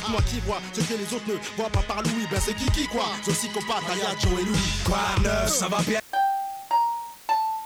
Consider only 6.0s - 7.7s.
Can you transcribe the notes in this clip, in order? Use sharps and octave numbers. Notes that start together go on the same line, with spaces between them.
G5
A#5
A5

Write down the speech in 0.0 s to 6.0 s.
Qui voit ce que les autres ne voient pas par Louis. Ben c'est Kiki quoi, ce psychopathe, Aya, Joe et Louis. Quoi neuf, ça va bien?